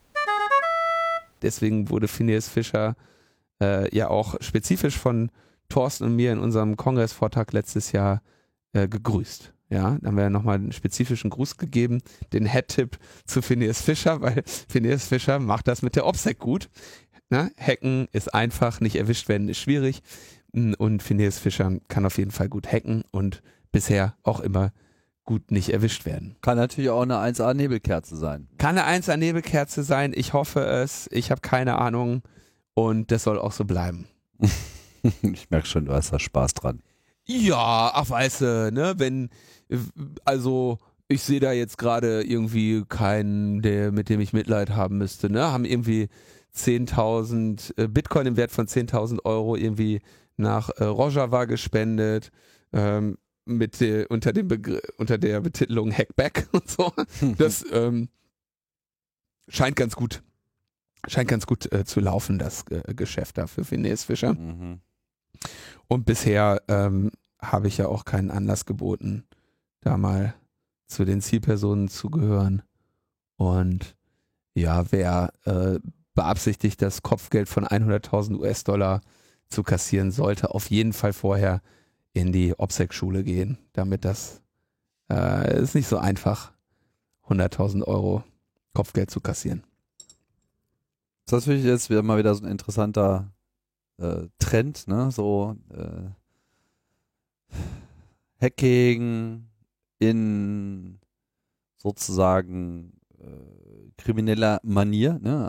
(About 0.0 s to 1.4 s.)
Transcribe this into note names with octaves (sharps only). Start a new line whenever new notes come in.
D5
G#4
G#4
C#5
E5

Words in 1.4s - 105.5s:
Deswegen wurde Phineas Fischer äh, ja auch spezifisch von Thorsten und mir in unserem Kongressvortrag letztes Jahr äh, gegrüßt. Ja, dann haben wir nochmal einen spezifischen Gruß gegeben, den Head-Tipp zu Phineas Fischer, weil Phineas Fischer macht das mit der OPSEC gut. Na, hacken ist einfach, nicht erwischt werden ist schwierig. Und Phineas Fischer kann auf jeden Fall gut hacken und bisher auch immer gut nicht erwischt werden. Kann natürlich auch eine 1A-Nebelkerze sein. Kann eine 1A-Nebelkerze sein. Ich hoffe es. Ich habe keine Ahnung. Und das soll auch so bleiben. ich merke schon, du hast da Spaß dran. Ja, ach weißt du, ne, wenn, also ich sehe da jetzt gerade irgendwie keinen, der, mit dem ich Mitleid haben müsste, ne, haben irgendwie 10.000 äh, Bitcoin im Wert von 10.000 Euro irgendwie nach äh, Rojava gespendet, ähm, mit der, unter dem Begr unter der Betitelung Hackback und so. Das ähm, scheint ganz gut, scheint ganz gut äh, zu laufen, das äh, Geschäft da für Phineas Fischer. Mhm. Und bisher ähm, habe ich ja auch keinen Anlass geboten, da mal zu den Zielpersonen zu gehören. Und ja, wer äh, beabsichtigt, das Kopfgeld von 100.000 US-Dollar zu kassieren, sollte auf jeden Fall vorher in die OPSEC-Schule gehen, damit das äh, ist nicht so einfach, 100.000 Euro Kopfgeld zu kassieren. Das ist natürlich jetzt wieder mal wieder so ein interessanter äh, Trend, ne? So äh, Hacking in sozusagen äh, krimineller Manier, ne?